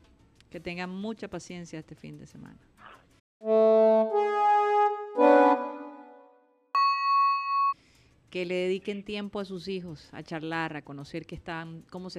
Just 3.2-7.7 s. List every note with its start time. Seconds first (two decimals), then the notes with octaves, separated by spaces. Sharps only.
3.43 A3
4.12 G#4
5.18 B3 C#4 D4 B4
6.75 C#6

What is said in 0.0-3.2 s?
Que tengan mucha paciencia este fin de semana.